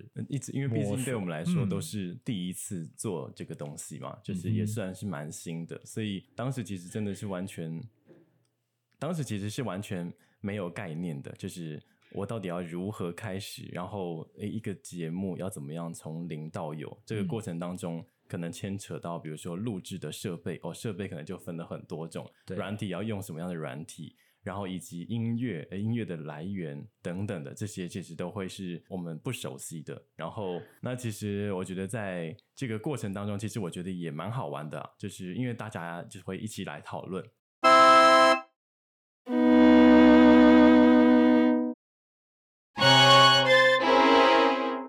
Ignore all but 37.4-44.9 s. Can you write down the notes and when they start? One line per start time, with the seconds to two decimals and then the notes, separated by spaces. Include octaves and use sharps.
37.64 C4 E4 C6 E6
39.32 B3 D#4
42.80 C3 C#5 G#5 A#5 C#6 F#6
43.46 C5 C6 A6
43.82 C4 C#4 E4 G#4 A#4 C5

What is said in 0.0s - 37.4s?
一直，因为毕竟对我们来说都是第一次做这个东西嘛，嗯、就是也算是蛮新的，所以当时其实真的是完全，当时其实是完全没有概念的，就是。我到底要如何开始？然后，诶，一个节目要怎么样从零到有？这个过程当中，嗯、可能牵扯到，比如说录制的设备，哦，设备可能就分了很多种，软体要用什么样的软体，然后以及音乐，诶，音乐的来源等等的这些，其实都会是我们不熟悉的。然后，那其实我觉得在这个过程当中，其实我觉得也蛮好玩的，就是因为大家就会一起来讨论。